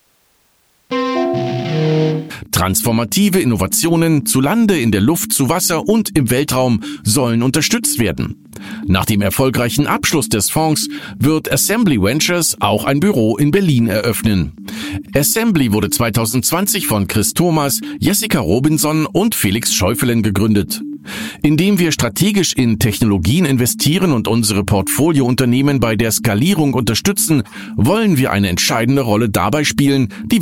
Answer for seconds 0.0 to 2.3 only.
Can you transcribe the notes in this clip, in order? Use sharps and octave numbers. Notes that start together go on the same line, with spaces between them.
C4 B4 C6
F4 E5 F#5
C2 B2
D#3 F#3 C4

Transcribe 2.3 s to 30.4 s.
Transformative Innovationen zu Lande, in der Luft, zu Wasser und im Weltraum sollen unterstützt werden. Nach dem erfolgreichen Abschluss des Fonds wird Assembly Ventures auch ein Büro in Berlin eröffnen. Assembly wurde 2020 von Chris Thomas, Jessica Robinson und Felix Schäufelen gegründet. Indem wir strategisch in Technologien investieren und unsere Portfoliounternehmen bei der Skalierung unterstützen, wollen wir eine entscheidende Rolle dabei spielen, die